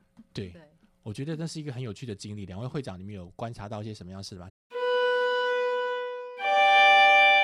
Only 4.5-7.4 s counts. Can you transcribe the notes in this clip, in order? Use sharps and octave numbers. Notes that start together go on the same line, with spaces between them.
B4
D5 G5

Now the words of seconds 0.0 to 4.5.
对，对。我觉得那是一个很有趣的经历。两位会长，你们有观察到一些什么样的事吗？